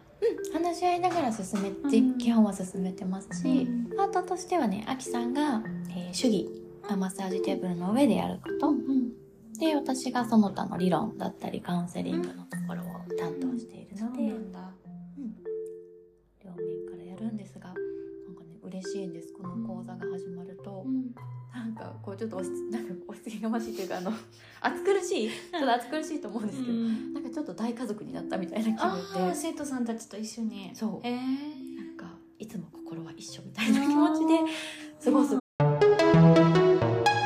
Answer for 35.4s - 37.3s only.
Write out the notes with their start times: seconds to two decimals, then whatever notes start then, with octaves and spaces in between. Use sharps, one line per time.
35.60 D3
35.81 G#4
35.99 E4
36.14 E3
36.36 E4
36.55 F#4
36.82 A#2
37.06 G#5